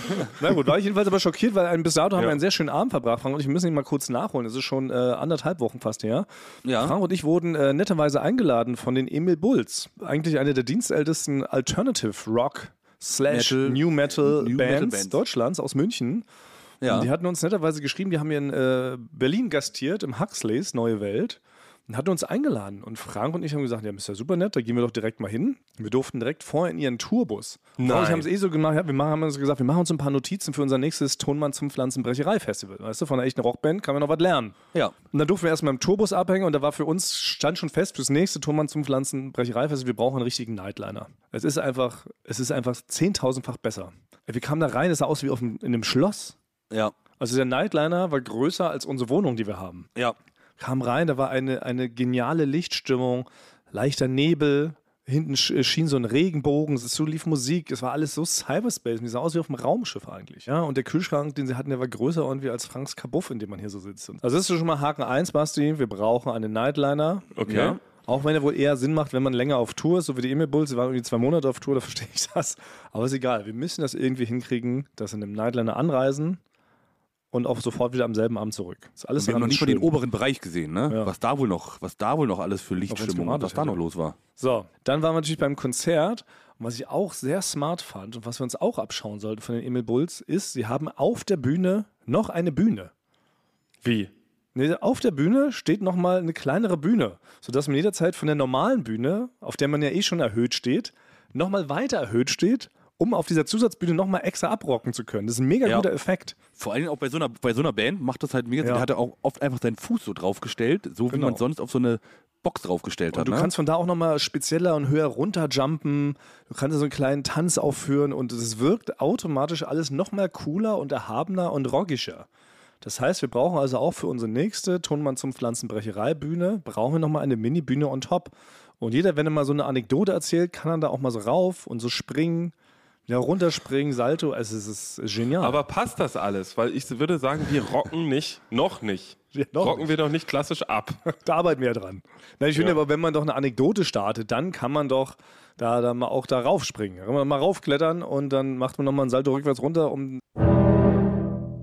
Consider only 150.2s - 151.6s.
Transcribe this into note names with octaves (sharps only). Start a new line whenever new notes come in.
B1 E2 G3 G#3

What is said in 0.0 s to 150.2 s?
Na gut, war ich jedenfalls aber schockiert, weil ein, bis dato haben wir Ja. einen sehr schönen Abend verbracht, Frank und ich müssen ihn mal kurz nachholen. Es ist schon äh, anderthalb Wochen fast her. Ja. Frank und ich wurden äh, netterweise eingeladen von den Emil Bulls, eigentlich eine der dienstältesten Alternative Rock slash Metal- New Metal New Metal Bands Bands. Deutschlands aus München. Ja. Und die hatten uns netterweise geschrieben, die haben hier in äh, Berlin gastiert, im Huxleys Neue Welt. Und hatten uns eingeladen. Und Frank und ich haben gesagt, ja, ist ja super nett, da gehen wir doch direkt mal hin. Wir durften direkt vorher in ihren Tourbus. Nein. Und ich haben es eh so gemacht, wir machen, haben uns gesagt, wir machen uns ein paar Notizen für unser nächstes Tonmann zum Pflanzenbrecherei-Festival. Weißt du, von einer echten Rockband kann man noch was lernen. Ja. Und dann durften wir erstmal im Tourbus abhängen und da war für uns, stand schon fest, fürs nächste Tonmann zum Pflanzenbrecherei-Festival, wir brauchen einen richtigen Nightliner. Es ist einfach, es ist einfach zehntausendfach besser. Wir kamen da rein, es sah aus wie auf einem, in einem Schloss. Ja. Also der Nightliner war größer als unsere Wohnung, die wir haben. Ja. Kam rein, da war eine, eine geniale Lichtstimmung, leichter Nebel, hinten sch- schien so ein Regenbogen, so lief Musik, es war alles so Cyberspace, die sah aus wie auf einem Raumschiff eigentlich. Ja? Und der Kühlschrank, den sie hatten, der war größer irgendwie als Franks Kabuff, in dem man hier so sitzt. Also das ist schon mal Haken 1, Basti, wir brauchen einen Nightliner. Okay. Ja. Auch wenn er wohl eher Sinn macht, wenn man länger auf Tour ist, so wie die Emil Bulls, sie waren irgendwie zwei Monate auf Tour, da verstehe ich das. Aber ist egal, wir müssen das irgendwie hinkriegen, dass in einem Nightliner anreisen und auch sofort wieder am selben Abend zurück. Ist alles Wir haben noch nicht mal den oberen Bereich gesehen, ne? Ja. Was da wohl noch, was da wohl noch alles für Lichtstimmung, gewartet was da noch los war. So, dann waren wir natürlich beim Konzert. Und was ich auch sehr smart fand und was wir uns auch abschauen sollten von den Emil Bulls, ist, sie haben auf der Bühne noch eine Bühne. Wie? Nee, auf der Bühne steht nochmal eine kleinere Bühne, sodass man jederzeit von der normalen Bühne, auf der man ja eh schon erhöht steht, nochmal weiter erhöht steht, um auf dieser Zusatzbühne nochmal extra abrocken zu können. Das ist ein mega Ja. guter Effekt. Vor allem auch bei so einer, bei so einer Band macht das halt mega Sinn. Ja. Der hat er auch oft einfach seinen Fuß so draufgestellt, so wie Genau. man sonst auf so eine Box draufgestellt hat. Und du ne? kannst von da auch nochmal spezieller und höher runterjumpen. Du kannst so einen kleinen Tanz aufführen und es wirkt automatisch alles nochmal cooler und erhabener und rockiger. Das heißt, wir brauchen also auch für unsere nächste Tonmann zum Pflanzenbrecherei-Bühne, brauchen wir nochmal eine Mini-Bühne on top. Und jeder, wenn er mal so eine Anekdote erzählt, kann dann da auch mal so rauf und so springen. Ja, runterspringen, Salto, also es ist genial. Aber passt das alles? Weil ich würde sagen, wir rocken nicht, noch nicht. Ja, rocken wir doch nicht klassisch ab. da arbeiten wir ja dran. Na, ich finde Ja. aber, wenn man doch eine Anekdote startet, dann kann man doch da, da mal auch da raufspringen. Da kann man mal raufklettern und dann macht man nochmal einen Salto rückwärts runter, um,